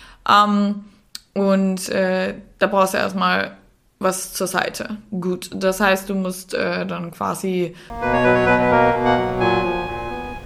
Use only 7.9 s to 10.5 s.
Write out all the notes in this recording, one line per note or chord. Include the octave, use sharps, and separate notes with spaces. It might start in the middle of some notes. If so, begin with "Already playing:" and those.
Already playing: A#3
B2 B4
C#5
F#3 B4
C#5
B2 B4
B4
A#3 A#4
B2
F#5
F#3
A#2 G#5
F3
A#2
B3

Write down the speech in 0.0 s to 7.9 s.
Ähm, und äh, da brauchst du erstmal was zur Seite. Gut, das heißt, du musst äh, dann quasi